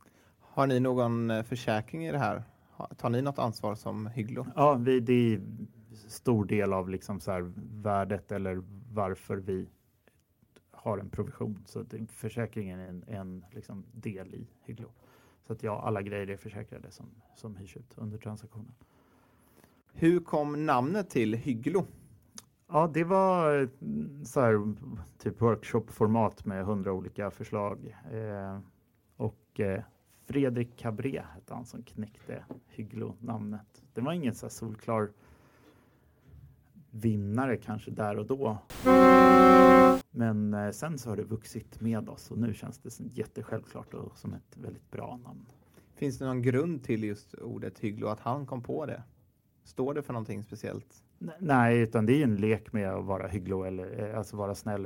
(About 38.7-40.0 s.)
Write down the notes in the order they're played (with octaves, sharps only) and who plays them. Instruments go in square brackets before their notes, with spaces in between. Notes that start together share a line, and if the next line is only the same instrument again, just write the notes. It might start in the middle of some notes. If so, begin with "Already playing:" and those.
[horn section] G2 F#3 C4 F#4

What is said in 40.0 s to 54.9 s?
Men eh, sen så har det vuxit med oss och nu känns det jättesjälvklart och som ett väldigt bra namn. Finns det någon grund till just ordet hygglo, att han kom på det? Står det för någonting speciellt? Nej, utan det är en lek med att vara hygglo eller eh, alltså vara snäll,